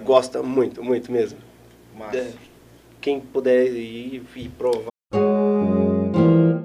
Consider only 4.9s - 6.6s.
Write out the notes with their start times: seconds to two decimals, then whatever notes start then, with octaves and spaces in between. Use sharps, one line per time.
5.13 G#3 F#4 G#4 C#5
5.61 F#2
6.14 E3 F3 G3 A#3